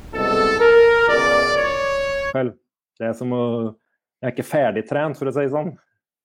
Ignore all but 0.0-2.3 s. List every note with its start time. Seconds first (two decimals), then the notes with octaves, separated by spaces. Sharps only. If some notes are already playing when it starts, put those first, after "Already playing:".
0.12 C2 B2 G#3 A4
0.60 A#4
1.08 C#2 B2 G#3 D5
1.56 C#5